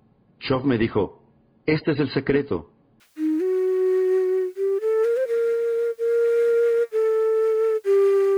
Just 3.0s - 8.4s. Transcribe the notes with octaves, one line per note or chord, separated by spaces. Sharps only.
D#4
F#4
G4
A4
A#4
C5
A#4
A#4
A4
G4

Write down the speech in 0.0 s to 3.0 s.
Schoff me dijo, este es el secreto.